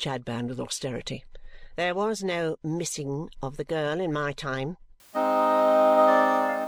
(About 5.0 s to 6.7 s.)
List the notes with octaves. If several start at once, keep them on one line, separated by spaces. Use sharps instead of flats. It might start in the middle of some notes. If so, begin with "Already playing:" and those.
G#3 C4 D#4 D#5
D#5
D5
F5